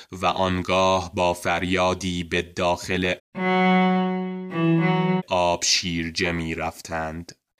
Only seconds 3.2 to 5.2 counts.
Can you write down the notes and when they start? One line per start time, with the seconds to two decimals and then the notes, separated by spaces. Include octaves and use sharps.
3.37 F#3
4.51 E3
4.80 F#3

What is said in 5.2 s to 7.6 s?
آب شیرجه می‌رفتند